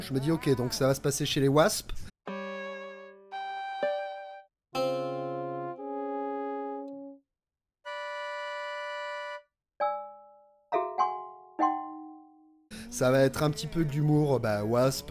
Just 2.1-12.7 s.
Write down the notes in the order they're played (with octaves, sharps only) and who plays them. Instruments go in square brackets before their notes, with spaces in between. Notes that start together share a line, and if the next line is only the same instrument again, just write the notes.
[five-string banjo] G3 [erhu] C#5
[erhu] G5
[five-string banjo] D5
[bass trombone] C#3 [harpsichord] C4 [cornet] F4
[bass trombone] C#4 [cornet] G#4
[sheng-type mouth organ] D5 B5 F#6
[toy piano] D5 G#5 E6
F#4 G#4 A4 E5 F5 A#5
F#5 G#5 C6 C#6
D#4 D#5 F#5 G5 C6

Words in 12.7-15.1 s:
ça va être un petit peu d'humour, bah, Wasp.